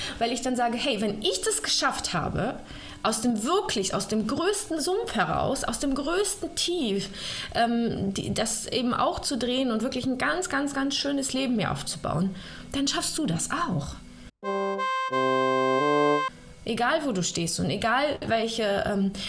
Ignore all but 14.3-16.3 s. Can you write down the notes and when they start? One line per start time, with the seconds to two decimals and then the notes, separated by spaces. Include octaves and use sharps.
14.44 G3 C5
14.78 C5
15.12 C3 C5
15.80 D3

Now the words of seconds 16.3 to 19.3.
Egal wo du stehst und egal welche ähm,